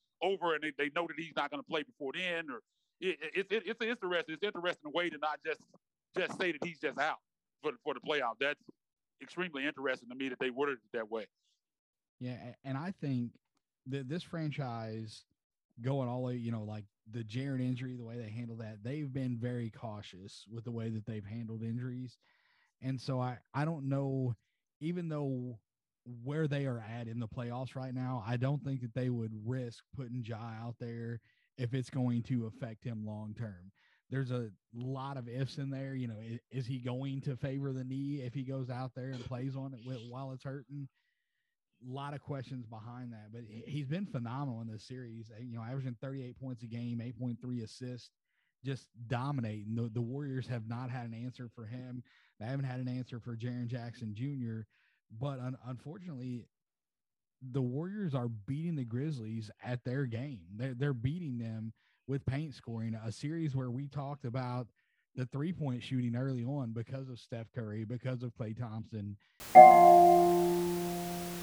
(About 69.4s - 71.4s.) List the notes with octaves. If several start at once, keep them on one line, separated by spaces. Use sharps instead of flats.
F3 D#5 F#5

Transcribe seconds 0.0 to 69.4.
over and they, they know that he's not going to play before then or it, it, it, it's interesting. It's interesting way to not just just say that he's just out for, for the playoff. That's extremely interesting to me that they worded it that way. Yeah, and I think that this franchise going all the you know, like the Jaren injury, the way they handle that, they've been very cautious with the way that they've handled injuries. And so I, I don't know, even though where they are at in the playoffs right now, I don't think that they would risk putting Ja out there if it's going to affect him long term. There's a lot of ifs in there. You know, is, is, he going to favor the knee if he goes out there and plays on it while it's hurting? A lot of questions behind that, but he's been phenomenal in this series. Eh, you know, averaging 38 points a game, 8.3 assists, just dominating. The, the Warriors have not had an answer for him. They haven't had an answer for Jaren Jackson Jr. But un- unfortunately, the Warriors are beating the Grizzlies at their game. They're, they're beating them with paint scoring. A series where we talked about the three point shooting early on because of Steph Curry, because of Klay Thompson